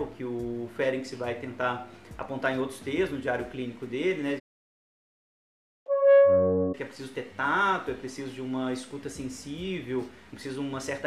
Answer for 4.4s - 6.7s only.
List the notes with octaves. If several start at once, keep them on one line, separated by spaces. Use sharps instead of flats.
C#5
F#2